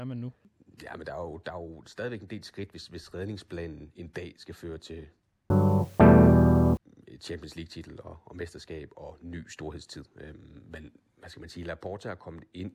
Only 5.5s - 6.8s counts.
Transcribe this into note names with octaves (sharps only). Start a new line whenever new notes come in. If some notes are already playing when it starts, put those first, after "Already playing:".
Already playing: G2 D3 F#3
E2 B2 G3 A3